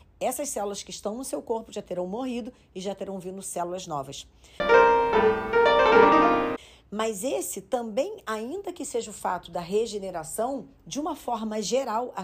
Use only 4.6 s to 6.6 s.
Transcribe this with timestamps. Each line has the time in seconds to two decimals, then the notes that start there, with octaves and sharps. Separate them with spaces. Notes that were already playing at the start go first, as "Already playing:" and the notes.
Already playing: G2 F3 D5
4.69 A#4
4.74 C5
5.13 A2 G3 A4
5.53 A#4
5.66 D5
5.79 C5
5.86 A4
5.92 A#2 A#4
5.95 G3
6.02 D4
6.12 D#4
6.22 F4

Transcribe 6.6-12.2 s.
Mas esse também, ainda que seja o fato da regeneração, de uma forma geral, a